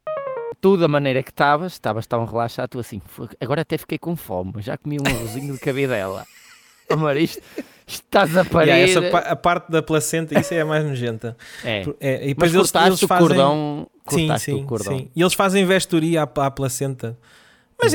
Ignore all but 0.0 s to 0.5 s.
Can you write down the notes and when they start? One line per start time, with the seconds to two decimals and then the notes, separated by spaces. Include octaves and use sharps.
0.07 D#5
0.17 C#5
0.27 C5
0.37 A#4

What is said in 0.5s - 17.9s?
tu, da maneira que estavas, estavas tão relaxado, tu assim, "Fogo, agora até fiquei com fome, já comi um arrozinho de cabidela. Amor, isto, isto estás a parir. Yeah, essa a parte da placenta, isso é a mais nojenta. É. É, e Mas depois eles, cortaste eles o fazem. cordão, Sim, sim, o cordão. sim. E eles fazem vestoria à, à placenta. Mas